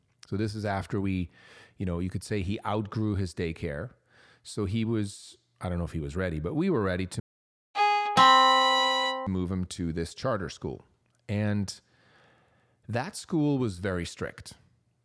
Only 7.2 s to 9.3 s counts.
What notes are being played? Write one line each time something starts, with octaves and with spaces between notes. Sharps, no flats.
G#4
C4 B5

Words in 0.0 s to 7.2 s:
so this is after we, you know, you could say he outgrew his daycare. So he was, I don't know if he was ready, but we were ready to